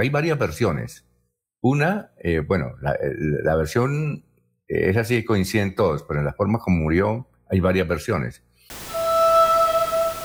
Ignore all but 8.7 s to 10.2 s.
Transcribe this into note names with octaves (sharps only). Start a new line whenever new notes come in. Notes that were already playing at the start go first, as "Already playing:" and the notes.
E5